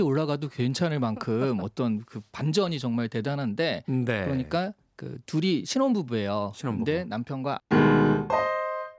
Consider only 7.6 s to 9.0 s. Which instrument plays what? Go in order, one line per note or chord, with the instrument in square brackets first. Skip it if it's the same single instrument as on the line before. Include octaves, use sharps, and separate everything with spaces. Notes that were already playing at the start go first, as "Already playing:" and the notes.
[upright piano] D2 B2 D#3 G3 G#3
C5 D#5